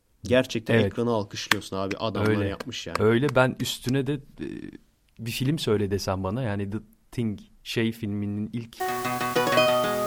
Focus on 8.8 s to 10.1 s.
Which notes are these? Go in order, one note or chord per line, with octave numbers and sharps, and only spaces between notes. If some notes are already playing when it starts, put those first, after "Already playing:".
Already playing: F#4
B2
B2
B2
B2 B4
C#5
B2
D#5
B2
G#3